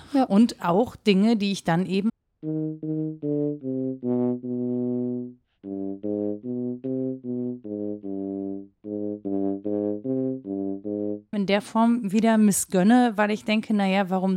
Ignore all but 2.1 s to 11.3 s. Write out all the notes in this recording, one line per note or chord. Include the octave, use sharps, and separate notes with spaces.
D#3
D#3
D3
C3
B2
B2
G2
G#2
B2
C3
B2
G#2
G2
G#2
G2
G#2
C3
G2
G#2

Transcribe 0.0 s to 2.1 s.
Ja. Und auch Dinge, die ich dann eben